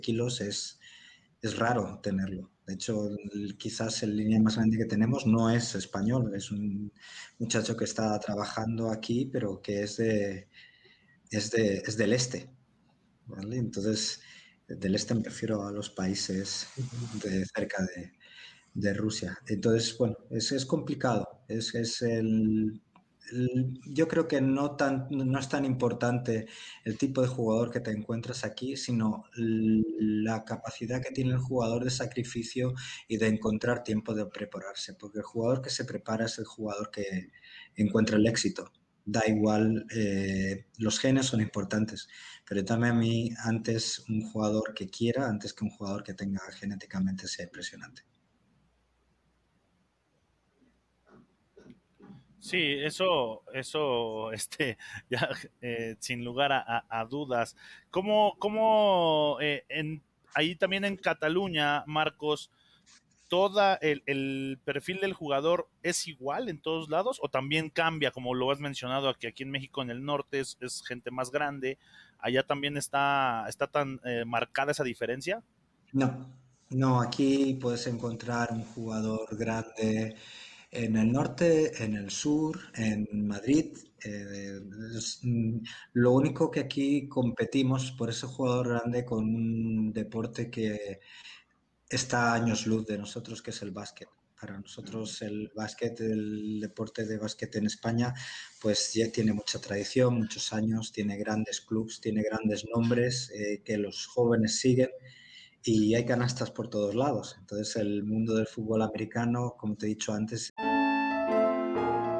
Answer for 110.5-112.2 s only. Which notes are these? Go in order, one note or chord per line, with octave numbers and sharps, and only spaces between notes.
A3 C#4 A5
E5
A3 C4 F4 E5
A#1 A#3 G#5
E5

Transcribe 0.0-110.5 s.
kilos es, es raro tenerlo. De hecho, quizás el línea más grande que tenemos no es español, es un muchacho que está trabajando aquí, pero que es, de, es, de, es del este. ¿vale? Entonces, del este me refiero a los países de cerca de, de Rusia. Entonces, bueno, es, es complicado. Es, es el, yo creo que no, es tan importante el tipo de jugador que te encuentras aquí, sino la capacidad que tiene el jugador de sacrificio y de encontrar tiempo de prepararse, porque el jugador que se prepara es el jugador que encuentra el éxito. Da igual, eh, los genes son importantes, pero también a mí antes un jugador que quiera, antes que un jugador que tenga genéticamente sea impresionante. Sí, eso, eso, este, ya eh, sin lugar a, dudas. ¿Cómo, cómo eh, en, ahí también en Cataluña, Marcos, toda el, perfil del jugador es igual en todos lados o también cambia, como lo has mencionado aquí, aquí en México en el norte es, gente más grande, allá también está, está tan eh, marcada esa diferencia? No, no, aquí puedes encontrar un jugador grande en el norte, en el sur, en Madrid. Eh, mm, lo único que aquí competimos por ese jugador grande con un deporte que está a años luz de nosotros, que es el básquet. Para nosotros el básquet, el deporte de básquet en España, pues ya tiene mucha tradición, muchos años, tiene grandes clubes, tiene grandes nombres eh, que los jóvenes siguen y hay canastas por todos lados. Entonces el mundo del fútbol americano, como te he dicho antes,